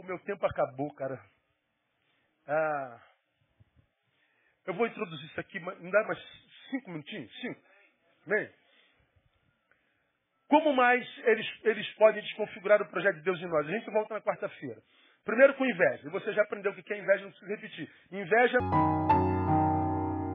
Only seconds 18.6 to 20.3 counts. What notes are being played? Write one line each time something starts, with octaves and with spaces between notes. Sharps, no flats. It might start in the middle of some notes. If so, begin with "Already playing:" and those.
Already playing: F#2 G#5
D#3 B5
F#2 A5
D#3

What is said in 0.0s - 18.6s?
meu tempo acabou, cara. Ah, eu vou introduzir isso aqui, me dá mais cinco minutinhos? Cinco. Bem, como mais eles, eles podem desconfigurar o projeto de Deus em nós? A gente volta na quarta-feira. Primeiro com inveja. E você já aprendeu o que é inveja, não precisa repetir. Inveja